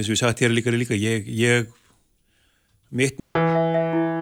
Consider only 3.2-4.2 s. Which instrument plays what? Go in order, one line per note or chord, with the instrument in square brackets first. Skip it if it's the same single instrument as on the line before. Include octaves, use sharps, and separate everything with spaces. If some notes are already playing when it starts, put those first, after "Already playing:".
[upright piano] E3 [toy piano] B4
[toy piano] E5
E5
E4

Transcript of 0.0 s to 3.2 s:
eins og ég hef sagt hér líka, líka, ég, ég mitt